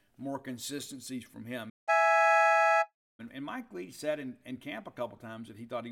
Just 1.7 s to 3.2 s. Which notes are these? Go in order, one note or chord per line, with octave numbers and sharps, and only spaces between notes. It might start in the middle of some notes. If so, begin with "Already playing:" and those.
E5 G#5